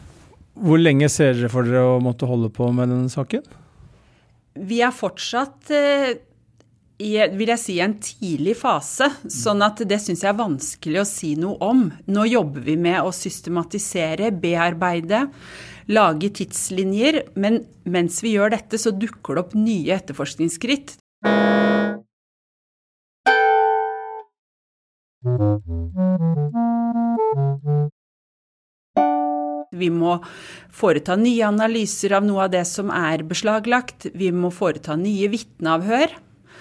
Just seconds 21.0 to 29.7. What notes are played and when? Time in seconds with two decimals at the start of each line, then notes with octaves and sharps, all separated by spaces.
21.24 A#2 C#3 E3 G#3
23.26 A4 B4 G5
25.25 B2
25.38 G#2
25.64 E2
25.94 F#3
26.18 E3
26.35 D3
26.53 A#3
26.93 A#3
27.17 A4
27.34 C#3
27.63 D3
28.97 D4 F#5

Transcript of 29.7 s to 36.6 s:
Vi må foreta nye analyser av noe av det som er beslaglagt. Vi må foreta nye vitneavhør.